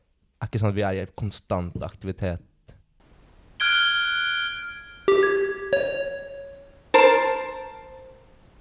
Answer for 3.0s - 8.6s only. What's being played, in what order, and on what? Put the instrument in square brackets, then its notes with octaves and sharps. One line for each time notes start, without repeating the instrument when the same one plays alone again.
[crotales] F6 F#6 G#6 D7 G7
[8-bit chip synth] G4
G#6
C#5
[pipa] A#4 C5 A5